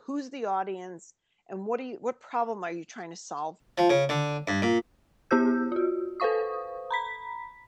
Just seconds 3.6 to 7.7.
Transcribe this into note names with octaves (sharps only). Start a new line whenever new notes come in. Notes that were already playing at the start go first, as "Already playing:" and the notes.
F3
C#3
D3
G2
A#2
B3 E4 G4 C5 E6 G6
F4 F#4
A4 B4 C5 F5 C#6 D#6
A#5 B5 B6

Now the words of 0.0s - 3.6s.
who's the audience and what do you what problem are you trying to solve